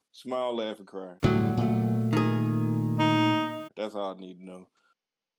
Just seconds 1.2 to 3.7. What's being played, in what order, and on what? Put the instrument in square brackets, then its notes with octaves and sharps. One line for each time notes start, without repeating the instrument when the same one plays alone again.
[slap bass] A2 D3 G3 [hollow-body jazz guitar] F#3
[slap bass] A#2 A3
[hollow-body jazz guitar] D#3 G#4
[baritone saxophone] D#4